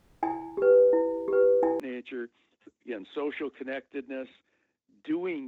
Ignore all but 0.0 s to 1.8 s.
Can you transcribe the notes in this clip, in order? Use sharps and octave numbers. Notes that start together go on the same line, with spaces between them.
E4 G#5
G4 B4
E4
G4 B4
E4 G#5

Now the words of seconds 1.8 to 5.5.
nature. Again, social connectedness, doing